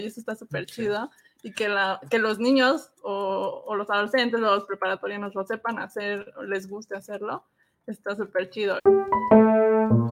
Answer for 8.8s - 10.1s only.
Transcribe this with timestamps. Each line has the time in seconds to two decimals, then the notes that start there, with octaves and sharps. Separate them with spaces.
8.86 G4
9.12 B5
9.31 A3
9.90 A#2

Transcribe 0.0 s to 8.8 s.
Y eso está súper chido. Y que, la, que los niños o, o los adolescentes los preparatorianos lo sepan hacer, o les guste hacerlo, está súper chido.